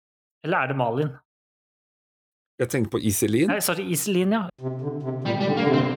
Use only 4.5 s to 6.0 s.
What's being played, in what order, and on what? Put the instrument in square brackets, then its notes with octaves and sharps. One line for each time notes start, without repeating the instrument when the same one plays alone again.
[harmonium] C3
D3
C3
[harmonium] A#2 [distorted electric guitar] G3
[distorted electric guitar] G3
[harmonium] D3
[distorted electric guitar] A#3
[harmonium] D3
C3
[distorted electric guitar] C4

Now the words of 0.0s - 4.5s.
Eller er det Malin? jeg tenker på Iselin. Nei, sorry, Iselin, ja.